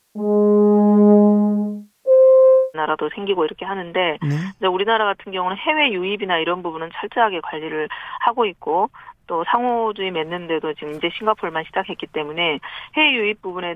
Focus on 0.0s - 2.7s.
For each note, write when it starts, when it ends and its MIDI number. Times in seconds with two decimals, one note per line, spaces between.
0.18 1.81 56
2.07 2.64 72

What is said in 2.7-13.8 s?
나라도 생기고 이렇게 하는데 네. 우리나라 같은 경우는 해외 유입이나 이런 부분은 철저하게 관리를 하고 있고 또 상호주의 맺는데도 지금 이제 싱가폴만 시작했기 때문에 해외 유입 부분에